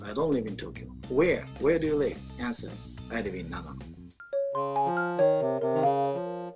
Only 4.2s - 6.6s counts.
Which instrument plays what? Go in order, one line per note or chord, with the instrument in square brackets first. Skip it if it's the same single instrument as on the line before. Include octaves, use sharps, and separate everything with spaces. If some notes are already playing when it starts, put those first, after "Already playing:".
Already playing: [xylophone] F6
C#5
[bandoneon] C#3 [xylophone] C6
[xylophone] G#5
[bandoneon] F3
[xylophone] F6
[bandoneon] D#3 [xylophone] C#5
[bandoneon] C3 [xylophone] A#4
[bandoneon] C3 [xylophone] A#4
[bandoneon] D#3
[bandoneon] C#3 [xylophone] F5
[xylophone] C#5
[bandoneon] F3
[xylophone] A#4